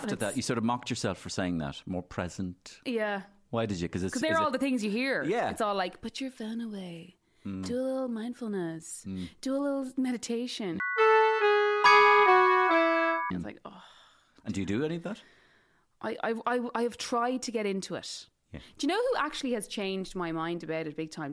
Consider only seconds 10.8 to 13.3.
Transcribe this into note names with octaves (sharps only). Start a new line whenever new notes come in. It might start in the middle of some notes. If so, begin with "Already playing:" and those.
Already playing: C#6 F#6 B6
A4
G#4
G#4 B5 D6 G#6 C#7
F#4
E4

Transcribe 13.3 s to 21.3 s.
Mm. It's like, oh, And do you do any of that? I, I, I, I have tried to get into it. Yeah. Do you know who actually has changed my mind about it big time?